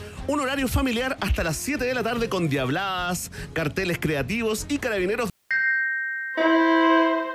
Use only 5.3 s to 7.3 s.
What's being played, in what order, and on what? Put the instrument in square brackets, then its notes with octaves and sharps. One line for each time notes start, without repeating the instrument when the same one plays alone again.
[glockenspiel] G6 A#6 C7
[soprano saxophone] E4 [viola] C5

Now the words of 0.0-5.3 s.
Un horario familiar hasta las 7 de la tarde con diabladas, carteles creativos y carabineros